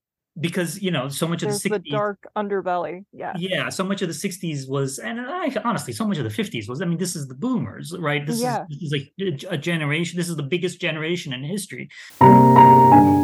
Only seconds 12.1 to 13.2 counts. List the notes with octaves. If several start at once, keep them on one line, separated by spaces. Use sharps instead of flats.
C3 G3 A#3 A#5
A#5
G2 D3 G3 G#5